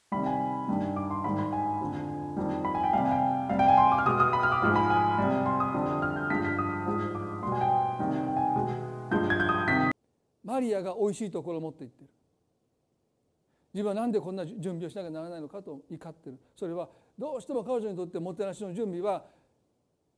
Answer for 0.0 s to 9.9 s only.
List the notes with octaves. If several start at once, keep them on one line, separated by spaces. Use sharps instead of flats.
C3 D#3 G3 B5
G#5
G2 D#3 G3
D6
C6
G#2 D#3 G3 B5
B5
G#5
F2 D3 F3
F2 D#3 G3
B5
G#5
G5
C3 G3 F5
G#5
G5
C3 G3 F5
G5
G#5
C6
D6
F6
B2 G#3 D#6
D#6
B5
F6
D6
G#2 F3 G#3
G#5
B5
G#5
C3 G3
C6
D#6
F2 D3 G3
F6
G6
G2 F3 G#3 B6
B6
D#6
G#2 F3 G#3
D6
B2 G3 C6
G#5
G5
C3 D#3 G3
G5
G#5
B2 G#3
G2 F3 G#3 G6
G#6
G6
D#6
C3 D#3 B6